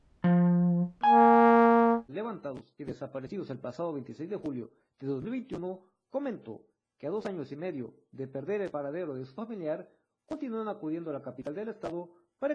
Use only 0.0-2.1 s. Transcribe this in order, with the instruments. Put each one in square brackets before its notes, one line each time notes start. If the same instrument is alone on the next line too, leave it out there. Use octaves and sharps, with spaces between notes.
[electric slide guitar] F3
[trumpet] A#3 [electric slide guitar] G#5